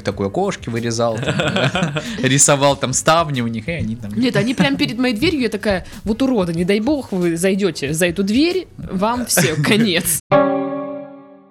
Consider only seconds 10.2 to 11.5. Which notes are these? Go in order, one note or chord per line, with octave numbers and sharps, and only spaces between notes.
G3 C#4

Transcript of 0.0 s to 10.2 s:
такой, окошки вырезал, там, рисовал там ставни у них, и они там... Нет, они прям перед моей дверью, я такая, вот урода, не дай бог вы зайдете за эту дверь, вам все, конец.